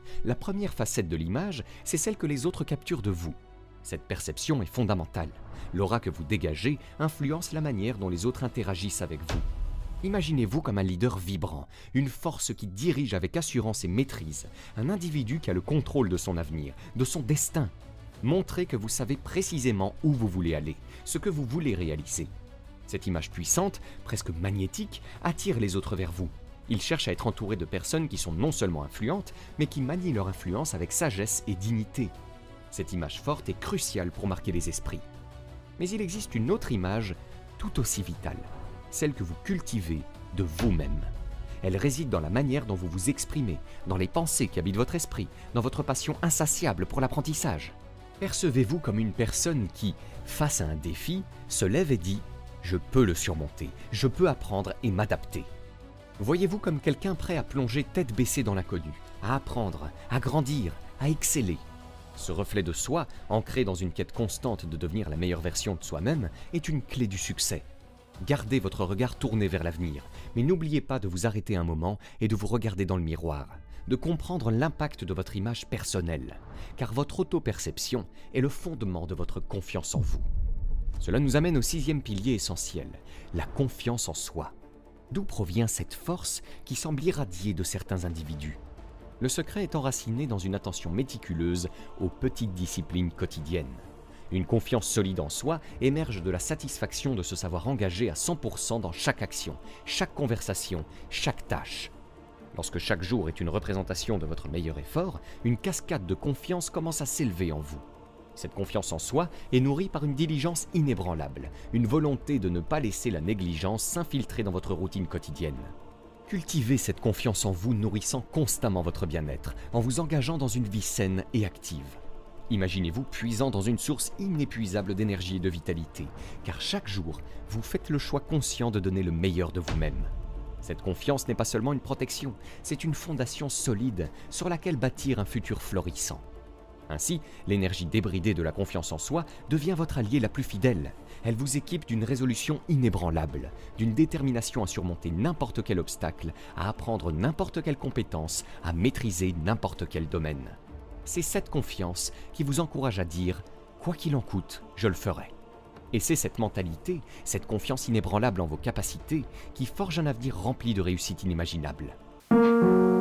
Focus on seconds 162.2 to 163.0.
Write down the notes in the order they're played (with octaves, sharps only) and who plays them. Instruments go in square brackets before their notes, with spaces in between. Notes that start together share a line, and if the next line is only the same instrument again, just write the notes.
[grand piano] A#3
F#3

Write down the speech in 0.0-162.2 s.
La première facette de l'image, c'est celle que les autres capturent de vous. Cette perception est fondamentale. L'aura que vous dégagez influence la manière dont les autres interagissent avec vous. Imaginez-vous comme un leader vibrant, une force qui dirige avec assurance et maîtrise, un individu qui a le contrôle de son avenir, de son destin. Montrez que vous savez précisément où vous voulez aller, ce que vous voulez réaliser. Cette image puissante, presque magnétique, attire les autres vers vous. Ils cherchent à être entourés de personnes qui sont non seulement influentes, mais qui manient leur influence avec sagesse et dignité. Cette image forte est cruciale pour marquer les esprits. Mais il existe une autre image tout aussi vitale celle que vous cultivez de vous-même. Elle réside dans la manière dont vous vous exprimez, dans les pensées qui habitent votre esprit, dans votre passion insatiable pour l'apprentissage. Percevez-vous comme une personne qui, face à un défi, se lève et dit⁇ Je peux le surmonter, je peux apprendre et m'adapter⁇ Voyez-vous comme quelqu'un prêt à plonger tête baissée dans l'inconnu, à apprendre, à grandir, à exceller ce reflet de soi, ancré dans une quête constante de devenir la meilleure version de soi-même, est une clé du succès. Gardez votre regard tourné vers l'avenir, mais n'oubliez pas de vous arrêter un moment et de vous regarder dans le miroir, de comprendre l'impact de votre image personnelle, car votre auto-perception est le fondement de votre confiance en vous. Cela nous amène au sixième pilier essentiel, la confiance en soi. D'où provient cette force qui semble irradier de certains individus? Le secret est enraciné dans une attention méticuleuse aux petites disciplines quotidiennes. Une confiance solide en soi émerge de la satisfaction de se savoir engagé à 100% dans chaque action, chaque conversation, chaque tâche. Lorsque chaque jour est une représentation de votre meilleur effort, une cascade de confiance commence à s'élever en vous. Cette confiance en soi est nourrie par une diligence inébranlable, une volonté de ne pas laisser la négligence s'infiltrer dans votre routine quotidienne. Cultivez cette confiance en vous nourrissant constamment votre bien-être, en vous engageant dans une vie saine et active. Imaginez-vous puisant dans une source inépuisable d'énergie et de vitalité, car chaque jour, vous faites le choix conscient de donner le meilleur de vous-même. Cette confiance n'est pas seulement une protection, c'est une fondation solide sur laquelle bâtir un futur florissant. Ainsi, l'énergie débridée de la confiance en soi devient votre allié la plus fidèle. Elle vous équipe d'une résolution inébranlable, d'une détermination à surmonter n'importe quel obstacle, à apprendre n'importe quelle compétence, à maîtriser n'importe quel domaine. C'est cette confiance qui vous encourage à dire⁇ Quoi qu'il en coûte, je le ferai⁇ Et c'est cette mentalité, cette confiance inébranlable en vos capacités, qui forge un avenir rempli de réussites inimaginables.